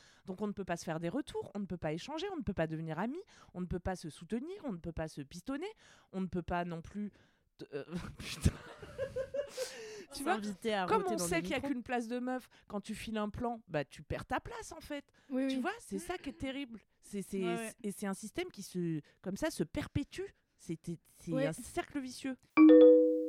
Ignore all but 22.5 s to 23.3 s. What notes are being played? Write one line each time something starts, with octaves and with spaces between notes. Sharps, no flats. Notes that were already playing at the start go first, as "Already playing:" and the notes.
D#4
B4
B4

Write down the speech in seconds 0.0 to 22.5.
Donc on ne peut pas se faire des retours, on ne peut pas échanger, on ne peut pas devenir amis, on ne peut pas se soutenir, on ne peut pas se pistonner, on ne peut pas non plus. Euh, putain. tu vois, à comme on sait qu'il n'y a qu'une place de meuf, quand tu files un plan, bah tu perds ta place en fait. Oui, Tu oui. vois, c'est ça qui est terrible. C'est, c'est, Ouais, ouais. Et c'est un système qui se, comme ça se perpétue. C'est, c'est Ouais. un cercle vicieux.